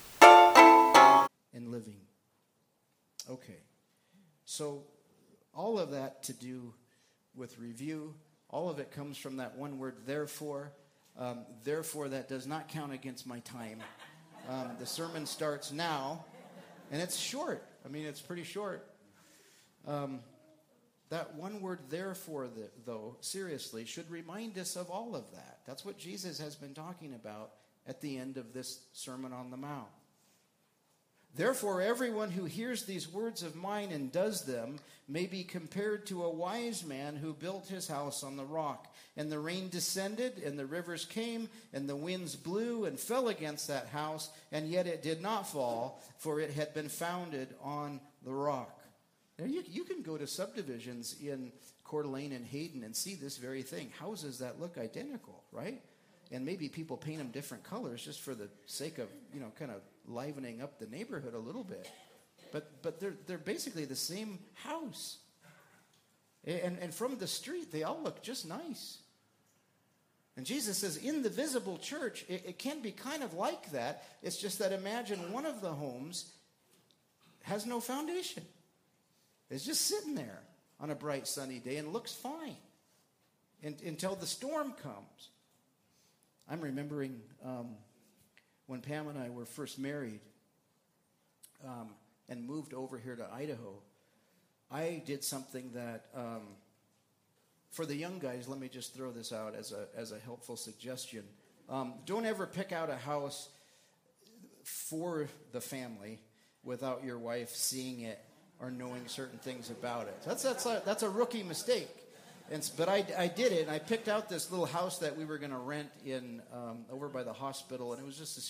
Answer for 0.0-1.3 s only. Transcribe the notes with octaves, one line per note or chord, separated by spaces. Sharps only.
F4 A4 D5 F5
C4 E4 A4
C3 F#3 C#4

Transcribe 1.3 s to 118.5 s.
and living. Okay. So, all of that to do with review, all of it comes from that one word, therefore. Um, therefore, that does not count against my time. Um, the sermon starts now, and it's short. I mean, it's pretty short. Um, that one word, therefore, though, seriously, should remind us of all of that. That's what Jesus has been talking about at the end of this Sermon on the Mount. Therefore, everyone who hears these words of mine and does them may be compared to a wise man who built his house on the rock. And the rain descended, and the rivers came, and the winds blew and fell against that house, and yet it did not fall, for it had been founded on the rock. Now, you, you can go to subdivisions in Coeur d'Alene and Hayden and see this very thing houses that look identical, right? and maybe people paint them different colors just for the sake of you know kind of livening up the neighborhood a little bit. But but they're they're basically the same house. And and from the street they all look just nice. And jesus says in the visible church it, it can be kind of like that. It's just that imagine one of the homes has no foundation. It's just sitting there on a bright sunny day and looks fine and, until the storm comes. I'm remembering um, when Pam and I were first married um, and moved over here to Idaho. I did something that, um, for the young guys, let me just throw this out as a, as a helpful suggestion. Um, don't ever pick out a house for the family without your wife seeing it or knowing certain things about it. That's, that's, a, that's a rookie mistake. And, but I, I did it, and I picked out this little house that we were going to rent in um, over by the hospital, and it was just this